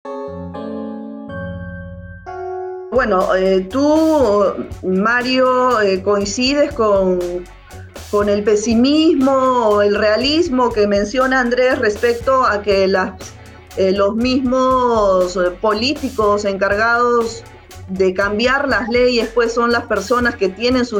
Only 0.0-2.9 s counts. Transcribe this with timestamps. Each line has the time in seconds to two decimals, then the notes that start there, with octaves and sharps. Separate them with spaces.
0.05 C4 G#4 C#5 A5
0.28 F2
0.54 A3 C#4 C5 D5 G#5
1.28 G#1 F2 C#5 G6
2.26 F#4 F5 F#5 G#5